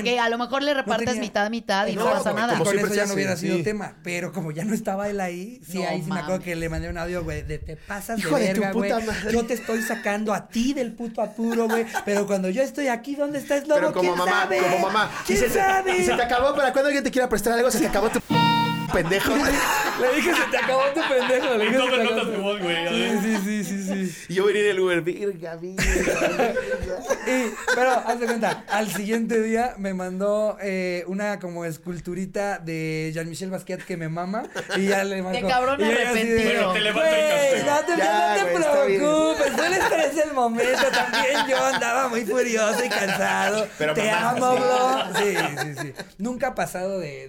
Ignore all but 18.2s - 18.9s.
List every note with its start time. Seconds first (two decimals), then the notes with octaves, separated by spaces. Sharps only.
18.30 C3 E3 A3 D4 A#4